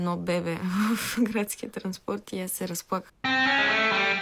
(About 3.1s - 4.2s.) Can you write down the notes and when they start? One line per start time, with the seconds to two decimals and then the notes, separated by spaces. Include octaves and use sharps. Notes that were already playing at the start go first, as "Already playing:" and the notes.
3.25 C4
3.47 C#4
3.58 G#3
3.69 A3
3.92 G3